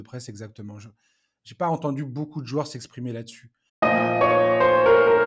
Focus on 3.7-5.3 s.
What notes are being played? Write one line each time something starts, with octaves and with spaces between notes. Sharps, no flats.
A#2 F3 D#5
C#5
C5
A#4
A#4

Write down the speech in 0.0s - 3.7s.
presse exactement. Je n'ai pas entendu beaucoup de joueurs s'exprimer là-dessus.